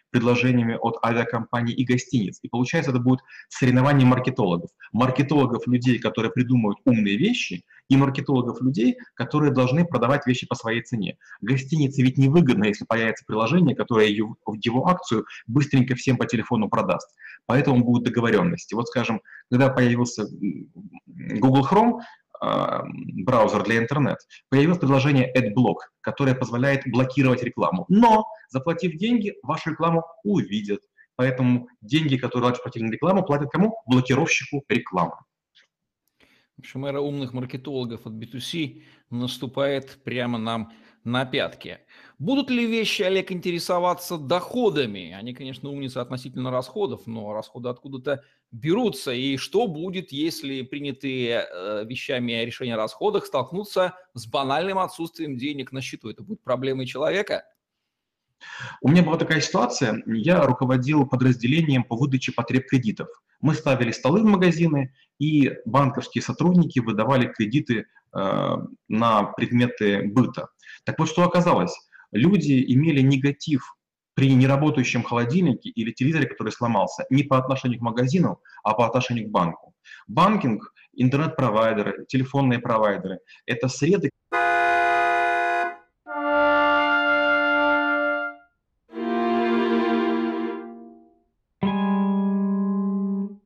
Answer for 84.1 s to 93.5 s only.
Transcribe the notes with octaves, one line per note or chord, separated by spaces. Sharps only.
F4 G#4 B4 D#6
D4 F5
A#3 E4 F4 G4
G3 G#3 G#5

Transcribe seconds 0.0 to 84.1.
предложениями от авиакомпаний и гостиниц. И получается, это будет соревнование маркетологов. Маркетологов людей, которые придумывают умные вещи, и маркетологов людей, которые должны продавать вещи по своей цене. Гостинице ведь невыгодно, если появится приложение, которое его, его акцию быстренько всем по телефону продаст. Поэтому будут договоренности. Вот, скажем, когда появился Google Chrome, а, браузер для интернет, появилось предложение AdBlock, которое позволяет блокировать рекламу. Но, заплатив деньги, вашу рекламу увидят. Поэтому деньги, которые платили на рекламу, платят кому? Блокировщику рекламы. В общем, эра умных маркетологов от B2C наступает прямо нам на пятки. Будут ли вещи, Олег, интересоваться доходами? Они, конечно, умницы относительно расходов, но расходы откуда-то берутся. И что будет, если принятые э, вещами решения о расходах столкнутся с банальным отсутствием денег на счету? Это будет проблемой человека? У меня была такая ситуация, я руководил подразделением по выдаче потреб кредитов. Мы ставили столы в магазины, и банковские сотрудники выдавали кредиты э, на предметы быта. Так вот, что оказалось? Люди имели негатив при неработающем холодильнике или телевизоре, который сломался, не по отношению к магазину, а по отношению к банку. Банкинг, интернет-провайдеры, телефонные провайдеры– это среды,